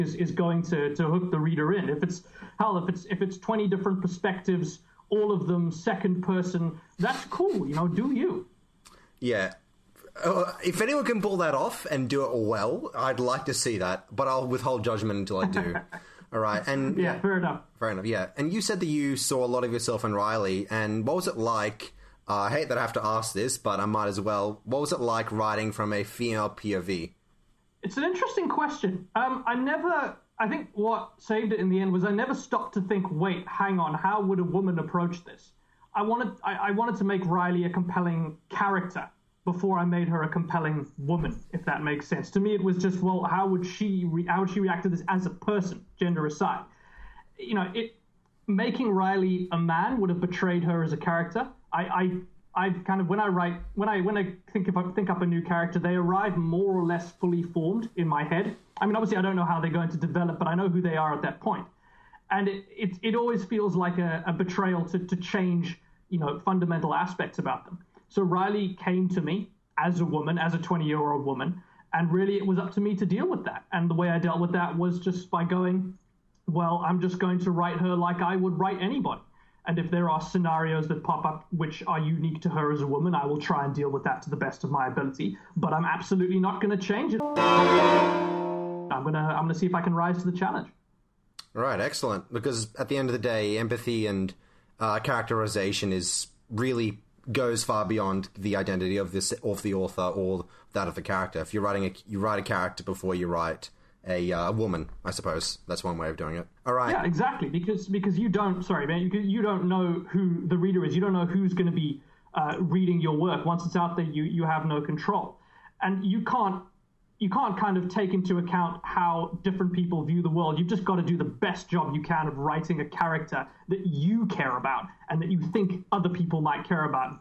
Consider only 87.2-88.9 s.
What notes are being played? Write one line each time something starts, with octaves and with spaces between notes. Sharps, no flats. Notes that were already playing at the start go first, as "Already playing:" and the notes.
Already playing: D4
A2 F3
F2
G2 D#4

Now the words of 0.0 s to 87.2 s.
is, is going to, to hook the reader in. If it's hell, if it's if it's twenty different perspectives, all of them second person, that's cool. You know, do you? Yeah. Uh, if anyone can pull that off and do it well, I'd like to see that, but I'll withhold judgment until I do. All right, and yeah, fair enough. Fair enough. Yeah, and you said that you saw a lot of yourself in Riley, and what was it like? Uh, I hate that I have to ask this, but I might as well. What was it like writing from a female POV? It's an interesting question. Um, I never. I think what saved it in the end was I never stopped to think. Wait, hang on. How would a woman approach this? I wanted. I, I wanted to make Riley a compelling character before I made her a compelling woman, if that makes sense. To me, it was just, well, how would she re- how would she react to this as a person, gender aside? You know, it making Riley a man would have betrayed her as a character. I, I I kind of when I write when I when I think if I think up a new character, they arrive more or less fully formed in my head. I mean, obviously, I don't know how they're going to develop, but I know who they are at that point. and it it, it always feels like a, a betrayal to to change you know fundamental aspects about them. So Riley came to me as a woman, as a 20 year old woman, and really it was up to me to deal with that. And the way I dealt with that was just by going, well, I'm just going to write her like I would write anybody. And if there are scenarios that pop up which are unique to her as a woman, I will try and deal with that to the best of my ability. But I'm absolutely not going to change it.